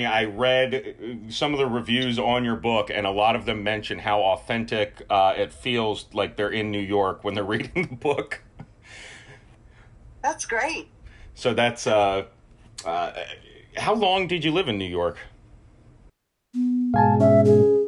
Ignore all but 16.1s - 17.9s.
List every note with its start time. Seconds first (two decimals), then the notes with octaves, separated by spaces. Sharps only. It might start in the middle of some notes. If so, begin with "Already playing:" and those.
16.54 B3
16.94 G#2 B2 G#3 F5 G#5 A5
17.20 C#4 E5
17.45 G#4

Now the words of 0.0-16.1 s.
I read some of the reviews on your book, and a lot of them mention how authentic uh, it feels like they're in New York when they're reading the book. That's great. So that's uh, uh, how long did you live in New York?